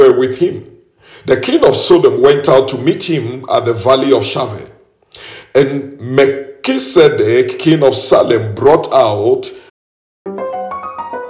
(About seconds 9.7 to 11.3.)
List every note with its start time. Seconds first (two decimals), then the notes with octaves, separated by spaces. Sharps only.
10.26 G3
10.38 C5
10.53 F#5
10.71 C#6
10.83 D#6
10.98 A#5
11.13 B4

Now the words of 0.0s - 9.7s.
were with him, the king of Sodom went out to meet him at the valley of Shaveh. And Melchizedek, king of Salem, brought out